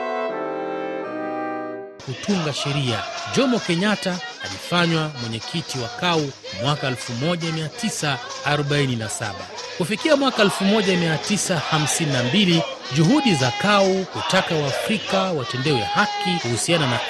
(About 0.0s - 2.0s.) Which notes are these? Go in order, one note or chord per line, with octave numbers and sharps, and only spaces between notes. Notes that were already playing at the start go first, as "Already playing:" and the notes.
Already playing: B3 F#4 A4 C5 E5
D#3 G3 C4 E4 A4
B2 G3 D#4 G4